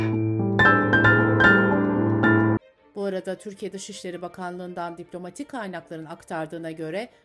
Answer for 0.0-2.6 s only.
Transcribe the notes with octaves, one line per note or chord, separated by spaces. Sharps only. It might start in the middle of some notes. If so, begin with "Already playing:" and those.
Already playing: A2 D7
A2
G3
A6
D4 E6 G6
A2 G6
F6 A6
A2
G6
G3 F6 A6
D4
A2
A2 F6 A6